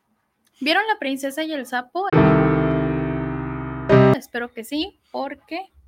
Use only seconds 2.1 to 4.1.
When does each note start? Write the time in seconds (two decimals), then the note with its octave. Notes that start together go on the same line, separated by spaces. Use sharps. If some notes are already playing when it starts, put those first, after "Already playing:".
2.13 C2 C3 D#3 A4
3.89 C3 G3 D#5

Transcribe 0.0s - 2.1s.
¿Vieron la princesa y el sapo?